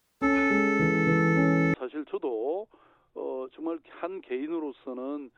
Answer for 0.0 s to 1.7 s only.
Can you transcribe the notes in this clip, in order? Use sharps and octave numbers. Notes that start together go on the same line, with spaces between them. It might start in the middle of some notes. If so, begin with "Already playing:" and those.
C#4 A4
G#3
E3
E3
C#4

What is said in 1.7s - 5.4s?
사실 저도 어, 정말 한 개인으로서는